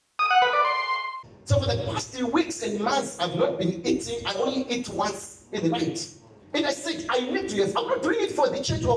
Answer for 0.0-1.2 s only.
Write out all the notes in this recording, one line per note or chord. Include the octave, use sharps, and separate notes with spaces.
D#6
F#5
B4
D5
C6